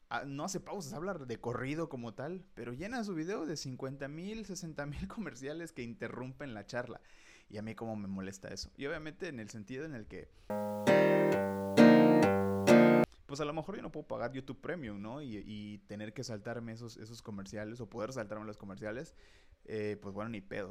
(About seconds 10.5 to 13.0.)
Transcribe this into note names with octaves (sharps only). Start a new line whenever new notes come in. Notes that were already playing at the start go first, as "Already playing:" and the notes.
Already playing: G#2
D#3 G3 C4 F4
G2
D3 F3 A#3 D#4
G2
D3 F3 A#3 D#4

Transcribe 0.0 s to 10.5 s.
no hace pausas, habla de corrido como tal, pero llena su video de 50 mil, 60 mil comerciales que interrumpen la charla. Y a mí como me molesta eso. Y obviamente en el sentido en el que,